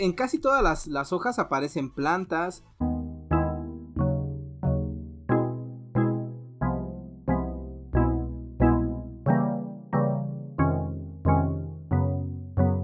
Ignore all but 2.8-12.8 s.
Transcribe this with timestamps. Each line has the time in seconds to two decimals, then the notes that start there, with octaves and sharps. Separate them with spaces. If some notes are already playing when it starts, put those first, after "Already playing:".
Already playing: D#2 D#3 G#3 B3
3.31 D#2 D#3 G#3 B3 E4
3.96 D#2 C#3 F#3
4.63 D#2 C#3 F#3
5.29 B2 G#3 C4 E4 G#4
5.95 B2 G#3 C4 E4 G#4
6.61 C2 C3 F3 G#3 B3
7.28 C2 C3 F3 G#3 B3
7.93 C2 B2 G#3 B3 E4
8.60 C2 B2 G#3 B3 E4
9.26 C#3 E3 G3 A#3
9.93 C#3 E3 G3 A#3
10.58 F2 C3 D#3 G#3 C#4
11.25 F2 C3 D#3 G#3 C#4
11.91 F#2 C#3 F#3 B3
12.57 F#2 C#3 F#3 B3